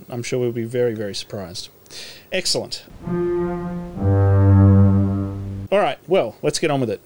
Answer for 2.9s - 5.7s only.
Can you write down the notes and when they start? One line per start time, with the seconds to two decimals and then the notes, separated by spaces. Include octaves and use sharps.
3.03 F3
3.98 G2